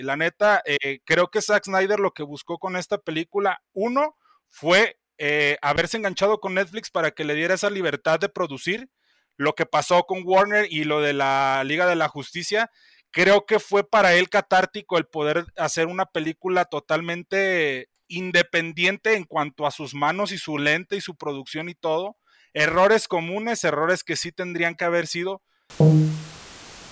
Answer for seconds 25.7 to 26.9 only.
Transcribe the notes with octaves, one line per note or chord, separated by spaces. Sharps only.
D#3